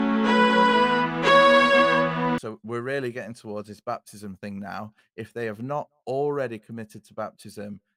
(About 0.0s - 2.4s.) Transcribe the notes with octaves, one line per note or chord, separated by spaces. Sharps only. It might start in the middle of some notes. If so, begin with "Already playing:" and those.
Already playing: F#3 A3 C#4
B4
E3 B3
C#5
E3 B3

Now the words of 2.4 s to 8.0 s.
So we're really getting towards this baptism thing now. If they have not already committed to baptism,